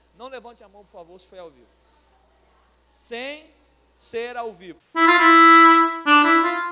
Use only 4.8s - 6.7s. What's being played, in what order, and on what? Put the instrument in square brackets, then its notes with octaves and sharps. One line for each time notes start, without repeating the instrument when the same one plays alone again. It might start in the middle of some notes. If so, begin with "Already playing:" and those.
[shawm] E4
F4
E4
D4
E4
F4